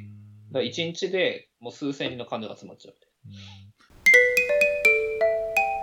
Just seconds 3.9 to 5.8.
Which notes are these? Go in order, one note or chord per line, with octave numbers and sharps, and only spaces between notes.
C7
B4 B6
D#7
D5
D#7
A4 D7
E5
G5 D#7